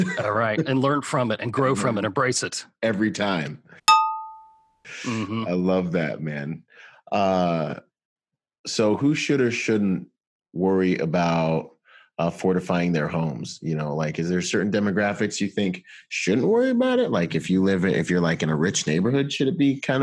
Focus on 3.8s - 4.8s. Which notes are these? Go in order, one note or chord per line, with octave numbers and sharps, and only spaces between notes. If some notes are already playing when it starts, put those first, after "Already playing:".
A5 D#6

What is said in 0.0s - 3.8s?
All right. And learn from it and grow from it. Embrace it. Every time.